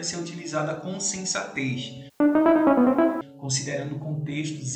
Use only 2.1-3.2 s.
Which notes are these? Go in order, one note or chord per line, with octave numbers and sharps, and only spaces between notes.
D4
D#4
E4
D#4
C#4
B3
C4
E4